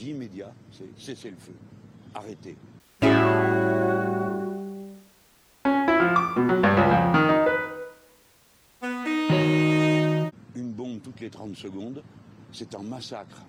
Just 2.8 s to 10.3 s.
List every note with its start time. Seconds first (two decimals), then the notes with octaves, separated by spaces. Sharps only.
3.02 A2 G3 C#4 E4 F#4 G#4
5.65 C#4
5.88 E4
6.00 F3
6.16 D6
6.36 B2
6.49 F#3
6.63 G2
6.77 C#2
6.91 F2
7.14 D#3
7.29 D#4
7.46 B4
8.81 B3
9.06 D#4
9.30 D#3 F#4 C#5